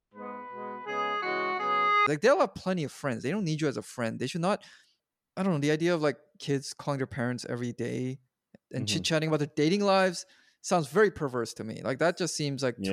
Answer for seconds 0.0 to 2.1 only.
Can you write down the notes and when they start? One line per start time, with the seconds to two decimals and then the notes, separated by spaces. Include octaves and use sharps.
0.12 G#2 G#3 B3 B4
0.49 B2 G#3 B3
0.85 C#3 G#3 B3 G#4
1.21 C#3 E3 G#3 F#4
1.57 C#3 F#3 B3 G#4